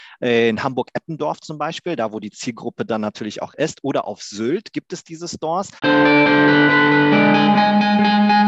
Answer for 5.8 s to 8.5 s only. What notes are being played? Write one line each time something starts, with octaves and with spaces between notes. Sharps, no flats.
D3 C5
D5
D3 C5
B4
D3 B4
B4
G#3 D5
G#5
G#3 G#5
G#5
G#3
G#5
G#5